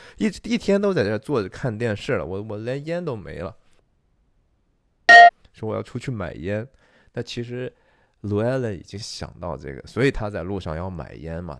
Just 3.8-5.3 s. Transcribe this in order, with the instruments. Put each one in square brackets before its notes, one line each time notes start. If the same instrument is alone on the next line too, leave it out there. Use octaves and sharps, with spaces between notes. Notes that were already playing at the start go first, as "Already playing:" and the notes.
[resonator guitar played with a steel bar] D#5 F5 [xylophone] A#6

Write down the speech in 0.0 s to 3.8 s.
一一天都在这坐着看电视了，我我连烟都没了。”